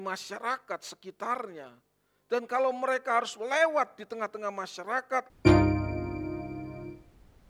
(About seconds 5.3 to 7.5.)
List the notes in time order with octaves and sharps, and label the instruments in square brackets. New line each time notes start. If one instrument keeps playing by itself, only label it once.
[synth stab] G1 C2 G2 D#4 F4 D7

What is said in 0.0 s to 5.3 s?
masyarakat sekitarnya. Dan kalau mereka harus lewat di tengah-tengah masyarakat,